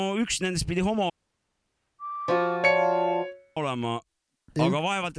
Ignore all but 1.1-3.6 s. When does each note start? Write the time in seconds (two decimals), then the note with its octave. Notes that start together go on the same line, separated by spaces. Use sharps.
1.99 D6
2.28 F3 F4 F#4
2.64 C#5 D5 F5 A5 C#7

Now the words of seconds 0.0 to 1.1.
üks nendest pidi homo